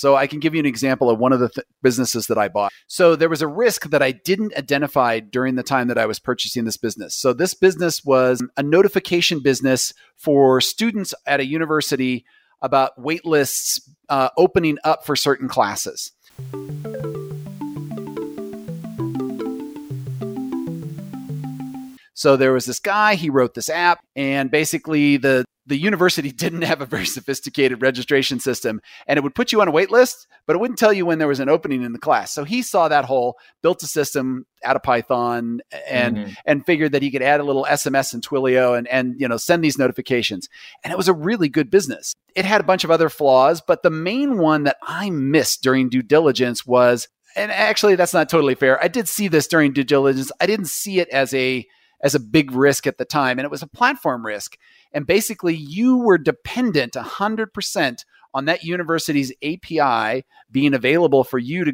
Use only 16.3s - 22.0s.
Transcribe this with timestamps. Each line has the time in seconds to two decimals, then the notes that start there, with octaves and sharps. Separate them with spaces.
16.39 C3
16.53 D4 G4
16.69 D3
16.85 A3 A4
16.94 C5
17.00 D3 E4 A4
17.15 D3 G4
17.31 D3
17.46 G3
17.61 D4
17.76 D3 E4
17.91 A3
17.97 G4
18.07 D4
18.17 E4 A4
18.22 D4
18.38 A3 G4
18.53 A3
18.68 E3
18.84 A3
18.98 C3 E4
19.15 C4 G4
19.29 A3
19.39 E4 A4
19.46 C4
19.60 D4
19.76 D4
19.90 C3
20.07 C3
20.21 A3 G4
20.36 C4
20.52 C4 E4
20.67 E3
20.82 D3
20.98 G3
21.13 C4
21.29 D3
21.44 C4
21.60 C4
21.74 C4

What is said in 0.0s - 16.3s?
So I can give you an example of one of the th- businesses that I bought. So there was a risk that I didn't identify during the time that I was purchasing this business. So this business was a notification business for students at a university about waitlists uh, opening up for certain classes.